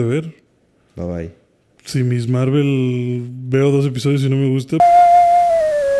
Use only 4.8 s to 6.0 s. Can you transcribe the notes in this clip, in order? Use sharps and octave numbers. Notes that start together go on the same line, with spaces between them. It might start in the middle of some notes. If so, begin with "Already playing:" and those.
Already playing: F5
E5
D#5
D5
C#5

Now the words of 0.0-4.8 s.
ver. Bye bye. Si Miss Marvel veo dos episodios y no me gusta,